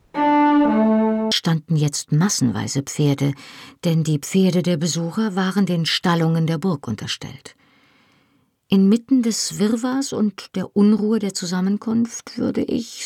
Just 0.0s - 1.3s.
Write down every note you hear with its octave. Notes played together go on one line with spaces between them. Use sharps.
D4
A3